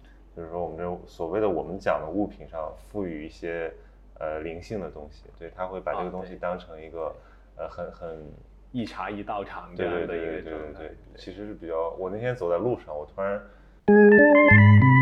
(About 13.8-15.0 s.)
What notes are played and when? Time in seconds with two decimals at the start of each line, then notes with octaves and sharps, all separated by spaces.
13.88 G#3 G#5
14.12 A5
14.19 D4
14.35 C6
14.48 G#2 A5
14.58 B5
14.82 C3 B5